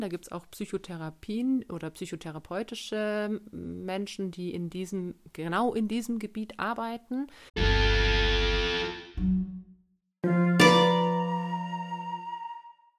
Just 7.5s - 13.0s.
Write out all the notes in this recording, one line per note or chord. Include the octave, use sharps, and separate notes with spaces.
G1 C#2 F4 A4
F#3
F3 F4
F4 B4 D5 A#5 D6